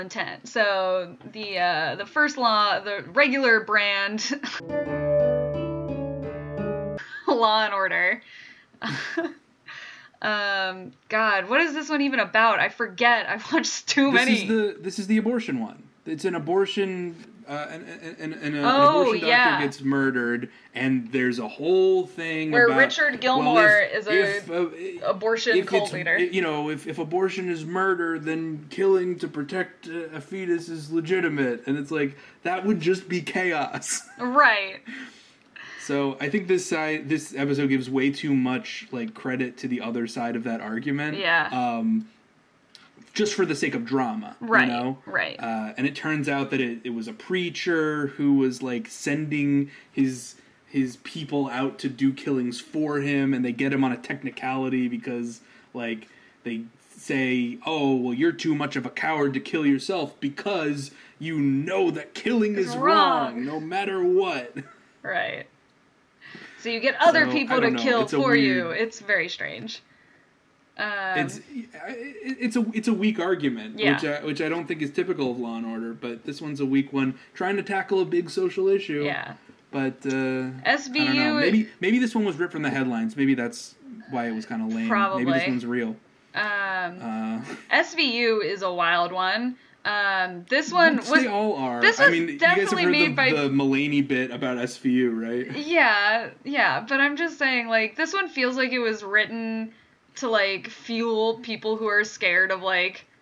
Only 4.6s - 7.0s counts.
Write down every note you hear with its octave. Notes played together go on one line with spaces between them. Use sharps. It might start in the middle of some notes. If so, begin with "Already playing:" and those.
Already playing: C#3 E3
D4
D2 D3 D4
B3
E4
C#4
D2 D3 A3
G#3